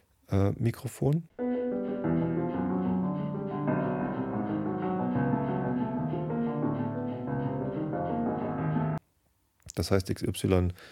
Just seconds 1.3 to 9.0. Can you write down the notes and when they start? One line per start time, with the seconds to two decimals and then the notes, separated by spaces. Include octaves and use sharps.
1.39 B3
1.55 B3
1.71 G3
1.88 G3
2.04 E2
2.21 B2
2.37 F3
2.54 F#2
2.70 F#3
2.86 F#2
3.02 D3
3.19 G#3
3.34 G3
3.51 D3
3.67 B1
3.84 F#3
4.00 C2
4.16 C3
4.33 G#2
4.49 D#3
4.66 F#3
4.82 F#3
4.99 B2
5.15 C#2
5.32 A3
5.48 F#3
5.64 B2
5.80 A3
5.97 D#2
6.13 F3
6.30 A#3
6.46 D3
6.62 A2
6.79 A3
6.95 B3
7.12 B2
7.27 C#2
7.44 C3
7.61 G3
7.76 D#3
7.93 F2
8.09 A#3
8.26 G#1
8.42 G#1
8.58 D#2
8.75 A3